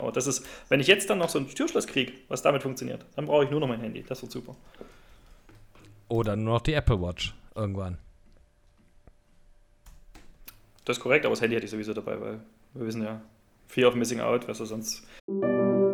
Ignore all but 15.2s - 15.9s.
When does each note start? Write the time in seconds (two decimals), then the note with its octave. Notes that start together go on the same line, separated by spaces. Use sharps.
15.28 G3
15.42 B2 D5
15.58 G3
15.73 G3